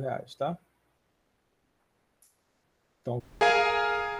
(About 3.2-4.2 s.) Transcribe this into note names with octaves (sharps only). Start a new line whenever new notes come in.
G#4 A#4 F5 G#5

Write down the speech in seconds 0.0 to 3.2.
reais, tá? Então